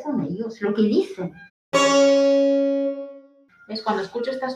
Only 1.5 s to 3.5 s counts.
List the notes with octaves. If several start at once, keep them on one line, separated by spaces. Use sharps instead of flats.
C#4 C#5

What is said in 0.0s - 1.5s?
con ellos, lo que dicen.